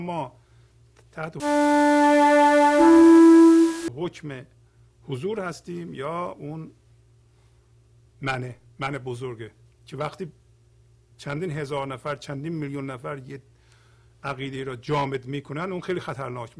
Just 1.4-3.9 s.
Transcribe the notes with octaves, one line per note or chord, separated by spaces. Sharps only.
D4
E4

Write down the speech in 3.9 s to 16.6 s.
حکم حضور هستیم یا اون منه من بزرگه. که وقتی چندین هزار نفر چندین میلیون نفر یه عقیده را جامد می‌کنن اون خیلی خطرناک